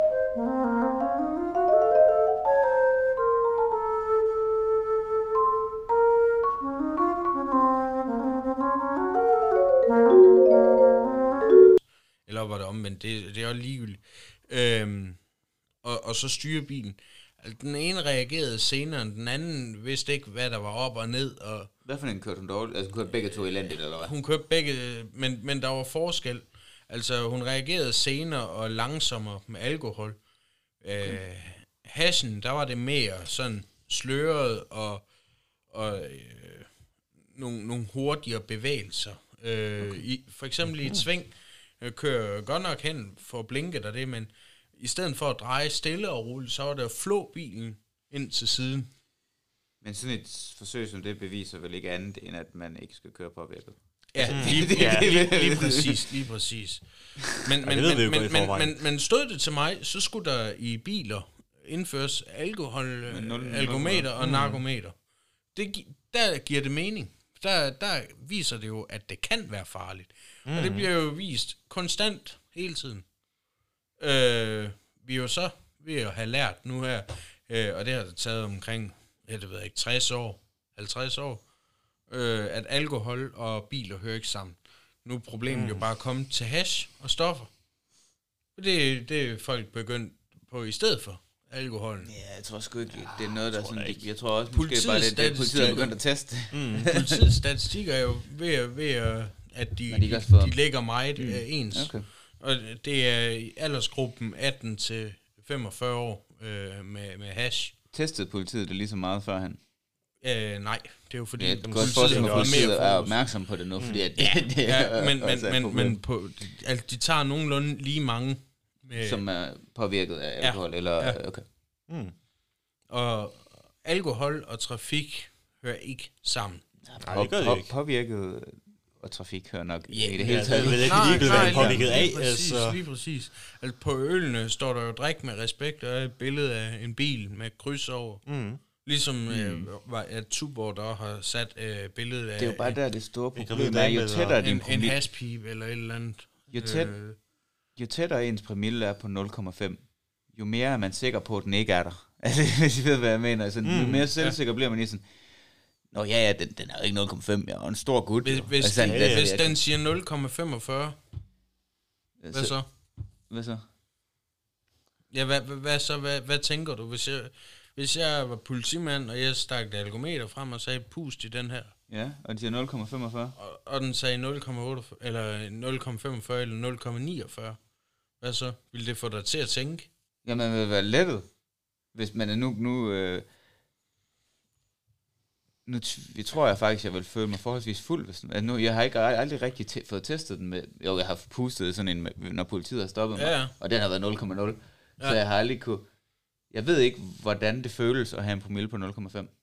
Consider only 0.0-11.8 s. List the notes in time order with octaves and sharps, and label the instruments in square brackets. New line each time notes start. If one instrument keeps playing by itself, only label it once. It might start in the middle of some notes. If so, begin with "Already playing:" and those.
Already playing: [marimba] D#5
[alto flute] C5
A#3
C4
A#3
C4
[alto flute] C#4 [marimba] F5
[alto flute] D#4
F4
[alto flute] F#4 [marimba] F5
[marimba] D#5
[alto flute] A4
[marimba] F5
[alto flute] C5 [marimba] D#5
[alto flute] A4 [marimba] F5
[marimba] F#5
[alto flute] C#5 [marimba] A5
[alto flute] C5 [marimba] A#5
[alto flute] A#4 [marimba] C6
[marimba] C6
A#5
A5
[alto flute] A4 [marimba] A#5
[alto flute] A4
[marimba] C6
[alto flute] A#4 [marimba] A#5
[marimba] C#6
[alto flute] C#4
D#4
[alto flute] F4 [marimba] C#6
[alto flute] F4
[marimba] C#6
[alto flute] C#4
C#4
[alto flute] C4 [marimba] C6
[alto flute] A#3
C#4
C4
C4
C4
[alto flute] C#4 [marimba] C6
[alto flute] C#4 [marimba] A#5
[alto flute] F#4 [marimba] A5
[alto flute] A#4 [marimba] F#5
[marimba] F#5
[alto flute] A4
[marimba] F5
[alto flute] F#4 [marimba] C#5
[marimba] C5
A#4
[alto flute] A#3
[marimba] A#4
[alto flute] C4 [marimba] F#4
[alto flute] A#3 [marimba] A#4
[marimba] C5
D#5
[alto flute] A#3 [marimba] C#5
[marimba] C5
[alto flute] A#3 [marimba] C5
[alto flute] C4
C#4
[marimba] A4
[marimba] F#4 [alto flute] A#4